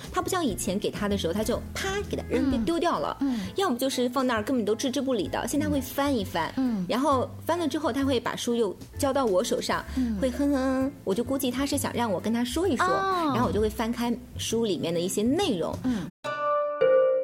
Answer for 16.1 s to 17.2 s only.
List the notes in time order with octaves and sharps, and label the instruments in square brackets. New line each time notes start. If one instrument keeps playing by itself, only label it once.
[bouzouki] D4 D5
[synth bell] A#4 [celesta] C5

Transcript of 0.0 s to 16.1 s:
他不像以前给他的时候，他就啪给他扔丢丢掉了，嗯。要么就是放那儿根本都置之不理的。现在会翻一翻，嗯。然后翻了之后，他会把书又交到我手上，会哼哼，我就估计他是想让我跟他说一说，哦。然后我就会翻开书里面的一些内容，嗯。